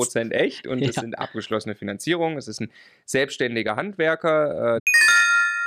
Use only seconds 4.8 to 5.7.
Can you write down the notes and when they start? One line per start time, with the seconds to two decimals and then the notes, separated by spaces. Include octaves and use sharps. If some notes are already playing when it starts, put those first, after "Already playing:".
4.87 D#7
4.94 A#6
5.01 A6
5.08 F6